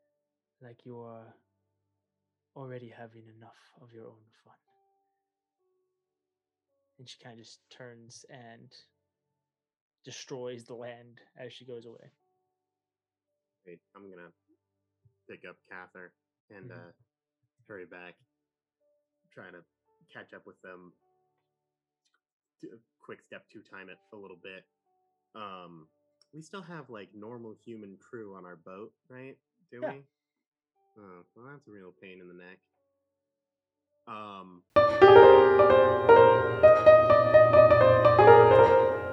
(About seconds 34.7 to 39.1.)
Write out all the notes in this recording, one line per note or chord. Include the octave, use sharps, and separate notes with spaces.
D5
G4
G#4
A#4
C5
D5
C5
A#4
C5
D#5
D#5
D5
D#5
D5
D#5
D5
C5
D5
G#4
A#4
C5
A#4
C5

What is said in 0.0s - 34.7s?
like you're already having enough of your own fun. And she kind of just turns and destroys the land as she goes away. Wait, I'm gonna pick up Kathyr and Mhm. uh, hurry back, trying to catch up with them. Quick step to time it a little bit. Um, we still have like normal human crew on our boat, right? Do Yeah. we? Oh, well, that's a real pain in the neck. Um,